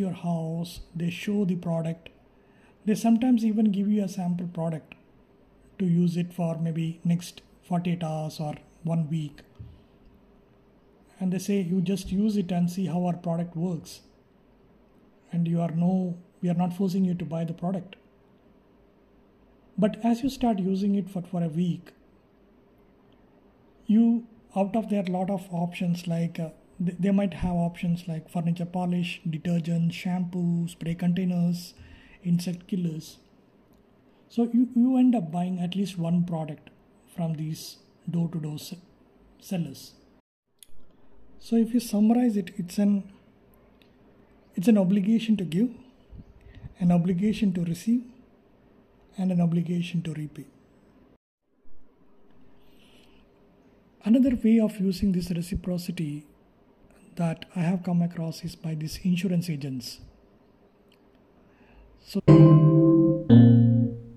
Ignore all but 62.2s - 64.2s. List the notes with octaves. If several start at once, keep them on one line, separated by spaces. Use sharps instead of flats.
D3 D#3 G3 E4 C5
A#2 A#3 C4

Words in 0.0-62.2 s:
your house, they show the product, they sometimes even give you a sample product to use it for maybe next 48 hours or one week. And they say you just use it and see how our product works. And you are no we are not forcing you to buy the product. But as you start using it for, for a week, you out of there a lot of options like uh, they might have options like furniture polish, detergent, shampoo, spray containers, insect killers. So you, you end up buying at least one product from these door to door sellers. So if you summarize it, it's an it's an obligation to give an obligation to receive and an obligation to repay. Another way of using this reciprocity that I have come across is by these insurance agents. So